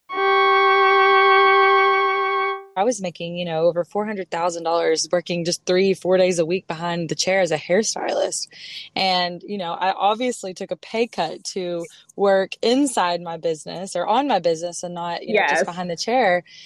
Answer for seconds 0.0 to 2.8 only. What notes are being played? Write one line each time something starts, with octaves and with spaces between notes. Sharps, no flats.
G4 C#6